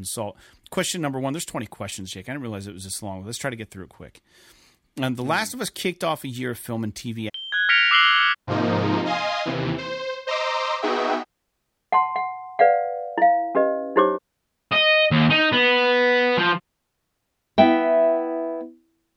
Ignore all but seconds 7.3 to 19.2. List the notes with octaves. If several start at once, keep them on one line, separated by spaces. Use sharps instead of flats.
G7
F#6 G#6
F6 A#6 B6 C#7 D7 F7
D6 E6 F#6 C7 F#7 G7
F6 C#7
G#2 C3 F3 A#3 D#4
D#5 F5 G#5 C6 D#6
D#2 C3 E3
C5
C5 D#5 A#5 C6 D6 E6
B3 D#4 F#4 G#4 E5 G5
F#5 A5 C6
F#5
B4 D5 F5 F#5
E4 F5
C#4 G4 B4 D#5
D#4 E4 G4 C5 C#5 D6
D#5
D#2
D#4
B3
F3
B3 E4 E5 G5